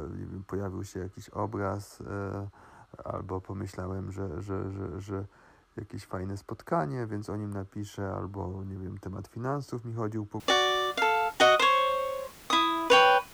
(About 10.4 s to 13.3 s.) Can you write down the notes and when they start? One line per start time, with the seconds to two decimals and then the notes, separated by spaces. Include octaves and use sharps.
10.48 F#4 D5
10.97 A4 F5
11.40 F#4 D#5 F#5
11.59 C5 C#5
12.50 E4 D#6
12.90 B4 C#5 G5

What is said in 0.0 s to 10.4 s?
pojawił się jakiś obraz, e, albo pomyślałem, że, że, że, że jakieś fajne spotkanie, więc o nim napiszę, albo nie wiem, temat finansów mi chodził po